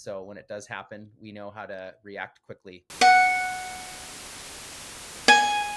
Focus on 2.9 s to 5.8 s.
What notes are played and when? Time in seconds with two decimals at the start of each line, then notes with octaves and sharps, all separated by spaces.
3.01 F#5
5.28 G#5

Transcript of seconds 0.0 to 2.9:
So when it does happen, we know how to react quickly.